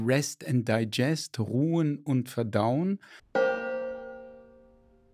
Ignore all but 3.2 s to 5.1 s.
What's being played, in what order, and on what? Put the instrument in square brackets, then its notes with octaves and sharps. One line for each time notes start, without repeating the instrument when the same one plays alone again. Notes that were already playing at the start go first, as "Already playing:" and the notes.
[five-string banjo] A#3 G4 [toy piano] C5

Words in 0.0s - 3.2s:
Rest and Digest, Ruhen und Verdauen.